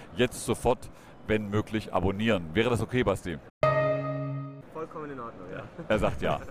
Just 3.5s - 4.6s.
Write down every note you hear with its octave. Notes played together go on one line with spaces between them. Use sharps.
C#3 D#5